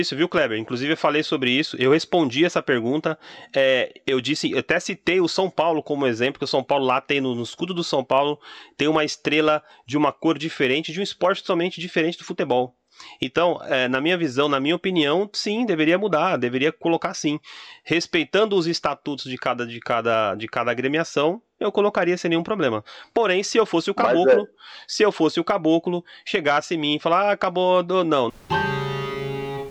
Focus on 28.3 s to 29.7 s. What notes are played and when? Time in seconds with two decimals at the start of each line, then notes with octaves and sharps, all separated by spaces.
28.50 G3 A3 F#4 G#4 C#5 A5 C6 G6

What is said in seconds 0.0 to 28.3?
isso, viu, Kleber? Inclusive falei sobre isso. Eu respondi essa pergunta. É, eu disse, eu até citei o São Paulo como exemplo, que o São Paulo lá tem no, no, escudo do São Paulo tem uma estrela de uma cor diferente, de um esporte totalmente diferente do futebol. Então, é, na minha visão, na minha opinião, sim, deveria mudar, deveria colocar sim, respeitando os estatutos de cada de cada de cada agremiação eu colocaria sem nenhum problema. Porém, se eu fosse o caboclo, é... se eu fosse o caboclo, chegasse em mim e falar, ah, acabou, do... não,